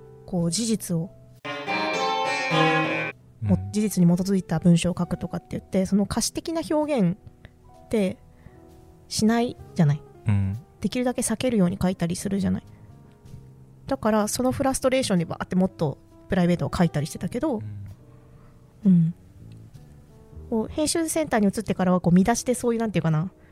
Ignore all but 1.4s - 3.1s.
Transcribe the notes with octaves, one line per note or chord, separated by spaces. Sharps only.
C#3
G#2 F#3 G4
C4 A4
C4 C#4 F#4
D#3 C4 C#4
A#2 C#3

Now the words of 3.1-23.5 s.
もうん事実に基づいた文章を書くとかって言ってその歌詞的な表現ってしないじゃない。うん。できるだけ避けるように書いたりするじゃない。だからそのフラストレーションでバーってもっとプライベートを書いたりしてたけどう、ん。うん、こう編集センターに移ってからはこう見出しでそういうなんていうかな